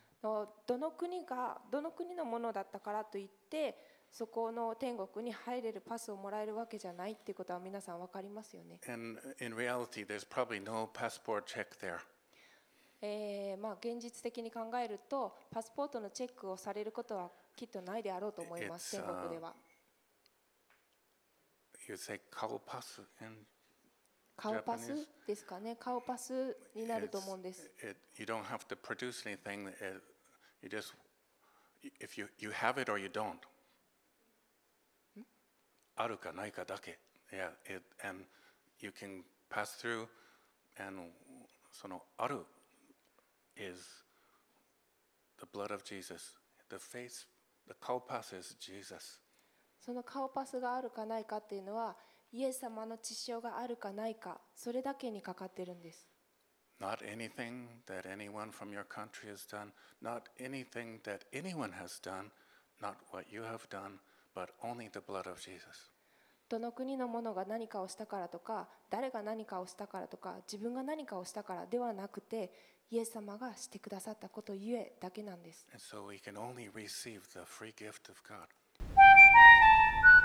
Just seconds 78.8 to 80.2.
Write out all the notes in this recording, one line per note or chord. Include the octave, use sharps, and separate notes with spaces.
G5
D7
A#5
A5
F#6